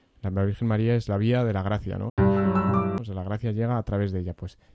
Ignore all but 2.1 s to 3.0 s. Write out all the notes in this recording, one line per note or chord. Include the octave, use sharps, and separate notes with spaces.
G2
E6
F#3
E6
G2
D6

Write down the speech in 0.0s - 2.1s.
la Virgen María es la vía de la gracia, ¿no?